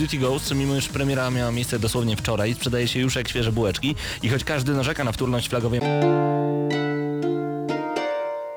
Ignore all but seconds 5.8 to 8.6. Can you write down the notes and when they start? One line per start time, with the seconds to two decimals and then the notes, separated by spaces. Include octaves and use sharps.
5.81 D3 D4 G5
6.02 F4
6.70 E5 F#5 B5
7.22 F4
7.69 D#4 A#4 F5
7.96 A#4 C5 D5 F#5